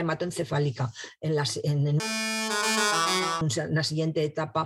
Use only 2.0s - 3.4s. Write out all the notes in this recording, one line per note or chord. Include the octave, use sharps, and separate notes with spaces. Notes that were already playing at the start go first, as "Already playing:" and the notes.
Already playing: A3
G#3
A3
G#3
E3
F#3
E3